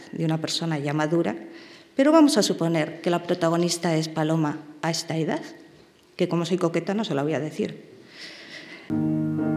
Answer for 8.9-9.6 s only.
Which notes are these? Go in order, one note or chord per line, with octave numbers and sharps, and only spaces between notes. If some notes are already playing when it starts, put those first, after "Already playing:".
Already playing: G#2 D#3 A#3
D#3 A#3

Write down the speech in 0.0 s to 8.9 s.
de una persona ya madura, pero vamos a suponer que la protagonista es Paloma a esta edad, que como soy coqueta no se la voy a decir.